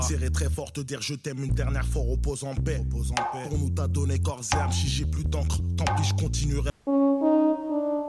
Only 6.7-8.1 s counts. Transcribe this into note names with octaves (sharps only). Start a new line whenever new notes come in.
C#4
D#4
D4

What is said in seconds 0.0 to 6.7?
Serrer très fort, te dire je t'aime une dernière fois, repose en paix. Repose en paix. Pour nous t'as donné corps et âme, si j'ai plus d'encre, tant pis je continuerai